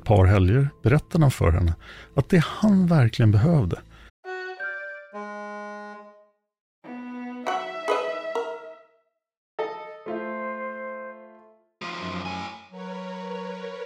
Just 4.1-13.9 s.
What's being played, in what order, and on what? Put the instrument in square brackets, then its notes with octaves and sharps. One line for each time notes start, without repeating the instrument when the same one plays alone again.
[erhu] F#4
[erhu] D5 [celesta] F6 G6
[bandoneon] G#3
[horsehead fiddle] B3
[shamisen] F#3 F#5 [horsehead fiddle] E5
[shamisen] G#4 B4 D#5
A#4
[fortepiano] A4 D#5
[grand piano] A3 F4 E5 [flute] C5
[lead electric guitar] B1 F3
[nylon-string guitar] F#2
[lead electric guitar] A2 G#5
[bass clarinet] F#3 [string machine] A#4 B4 C#5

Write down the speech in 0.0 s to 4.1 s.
par helger berättade han för henne att det han verkligen behövde